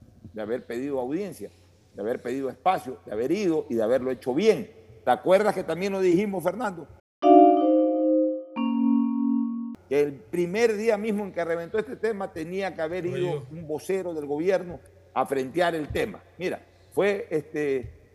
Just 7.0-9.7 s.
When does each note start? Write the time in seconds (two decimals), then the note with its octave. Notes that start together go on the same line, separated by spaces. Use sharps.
7.22 D4 D#4 F#4 D5 E5 F5
7.57 D#4 C5
8.56 A#3 C#4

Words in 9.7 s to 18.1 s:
Que el primer día mismo en que reventó este tema tenía que haber ido un vocero del gobierno a frentear el tema. Mira, fue este.